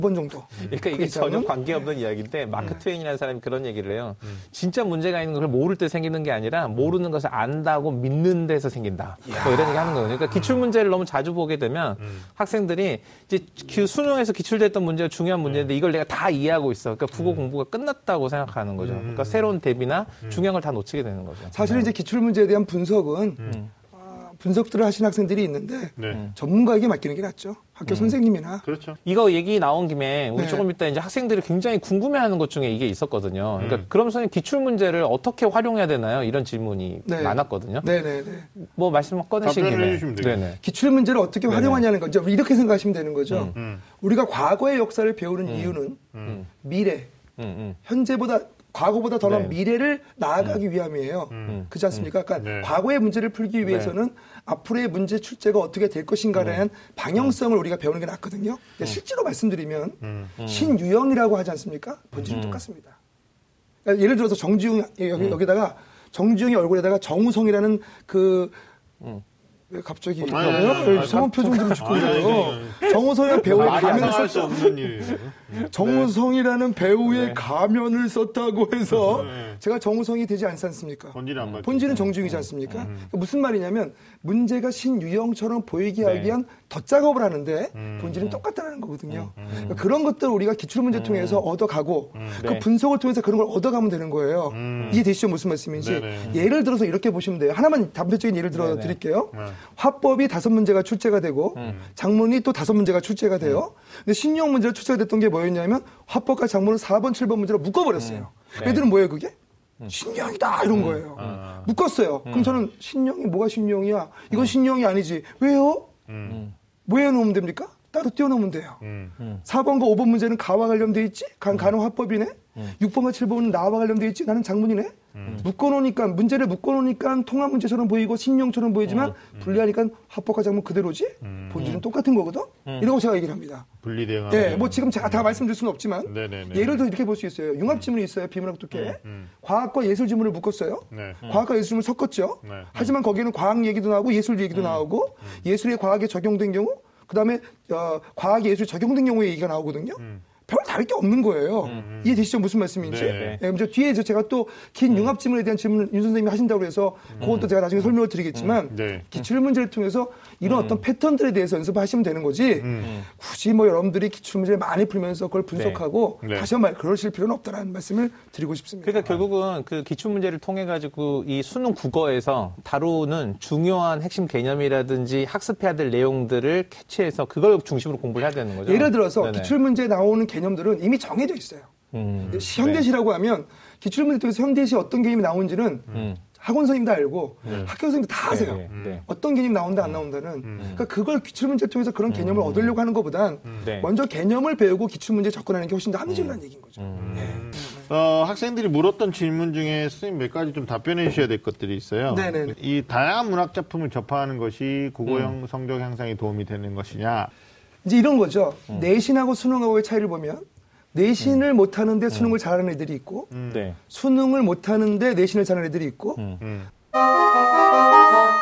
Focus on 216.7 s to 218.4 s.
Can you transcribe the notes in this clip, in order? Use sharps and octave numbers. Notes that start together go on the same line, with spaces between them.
C4 D#5
F4 G#4
B3
E4 G4
C4 D#5
D#4 G#4
A3